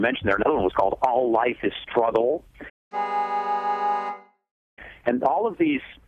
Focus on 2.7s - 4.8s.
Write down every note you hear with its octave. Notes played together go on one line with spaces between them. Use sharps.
G3 G#3 B3 G#4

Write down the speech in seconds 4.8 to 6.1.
And all of these